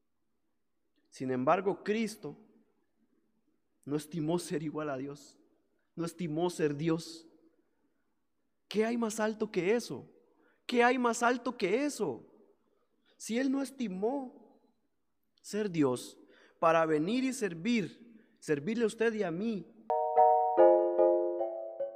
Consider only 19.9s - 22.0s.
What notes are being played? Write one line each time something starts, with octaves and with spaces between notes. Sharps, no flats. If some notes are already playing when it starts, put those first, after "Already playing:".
Already playing: A#4 D#5 F#5 A#5
A#4 D#5 F#5 A#5
F4 A4 C5 D#5 G#5
F4 A4 C5 D#5 G#5
C#5 E5 G5
C#5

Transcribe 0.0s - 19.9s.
Sin embargo, Cristo no estimó ser igual a Dios. No estimó ser Dios. ¿Qué hay más alto que eso? ¿Qué hay más alto que eso? Si Él no estimó ser Dios, para venir y servir, servirle a usted y a mí